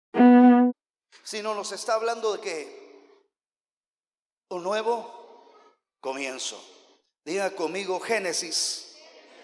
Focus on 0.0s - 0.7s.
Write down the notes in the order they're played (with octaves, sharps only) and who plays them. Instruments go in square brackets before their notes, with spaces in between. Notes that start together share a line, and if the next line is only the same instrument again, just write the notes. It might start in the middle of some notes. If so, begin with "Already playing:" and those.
[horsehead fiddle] B3